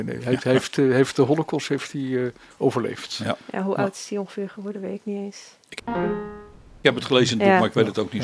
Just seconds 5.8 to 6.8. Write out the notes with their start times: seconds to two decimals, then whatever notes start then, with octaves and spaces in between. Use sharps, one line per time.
5.87 A#3
5.95 F3
6.02 G#3